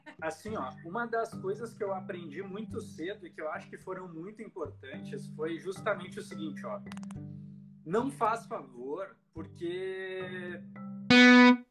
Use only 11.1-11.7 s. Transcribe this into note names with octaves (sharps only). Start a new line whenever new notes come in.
B3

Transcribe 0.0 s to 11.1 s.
assim, ó, uma das coisas que eu aprendi muito cedo e que eu acho que foram muito importantes foi justamente o seguinte, ó não faz favor, porque